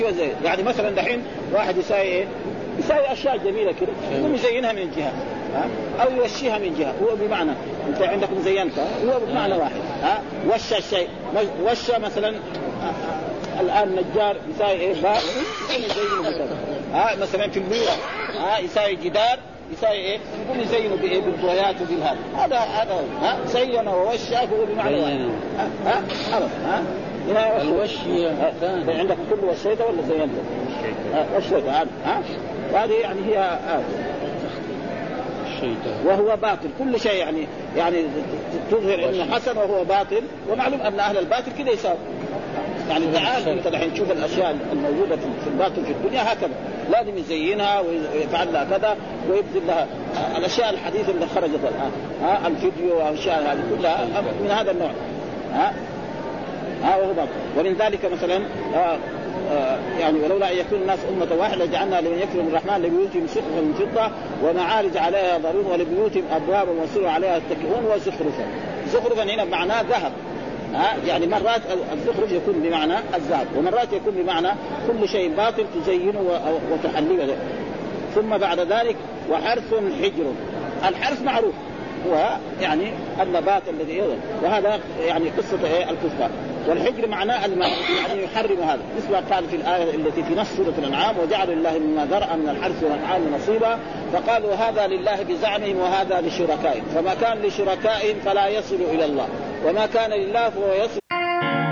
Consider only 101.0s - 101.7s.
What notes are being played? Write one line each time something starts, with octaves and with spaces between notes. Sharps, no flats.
F4
D#3 A#3 C#4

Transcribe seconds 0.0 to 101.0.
والزين يعني مثلا دحين واحد يساوي إيه؟ يساوي أشياء جميلة كده. يقوم يزينها من جهة ها؟ أو يوشيها من جهة. هو بمعنى أنت عندك زينتها هو بمعنى واحد ها؟ وشى الشيء؟ وشى مثلا الآن نجار يساوي إيه باء يزينه ها مثلا في الميرة ها يساوي جدار يساوي إيه؟ يقوم يزينه بايه؟ بالبويات وبالهذا هذا هذا ها زين ووشى هو بمعنى واحد. ها ها ها. الوشي عندك كل وشيته ولا زينته؟ وشيته هذا ها. وهذه يعني هي آه. وهو باطل. كل شيء يعني يعني تظهر إنه حسن وهو باطل. ومعلوم أن أهل الباطل كذا يساوي. يعني تعال انت الحين تشوف الأشياء الموجودة في الباطل في الدنيا هكذا. لازم يزينها ويفعل لها كذا ويبذل لها. الأشياء الحديثه اللي خرجت الآن ها الفيديو والاشياء هذه كلها من هذا النوع ها. ها وهو ومن ذلك مثلا آه آه يعني ولولا أن يكون الناس أمة واحدة لجعلنا لمن يكفر الرحمن لبيوتهم سقفا من فضة ومعارج عليها يظهرون ولبيوتهم ابوابا وسرر عليها يتكئون وزخرفا زخرفا هنا معناه ذهب. ها؟ يعني مرات الزخرف يكون بمعنى الذهب ومرات يكون بمعنى كل شيء باطل تزينه وتحليه. ثم بعد ذلك وحرث حجر. الحرث معروف هو يعني النبات الذي وهذا يعني قصة إيه؟ الكفار. والحجر معناه يعني يحرم هذا. مثل ما قال في الآية التي في نص سورة الأنعام وجعلوا لله مما ذرأ من الحرث والانعام نصيبا فقالوا هذا لله بزعمهم وهذا لشركائهم. فما كان لشركائهم فلا يصل إلى الله. وما كان لله فهو يصل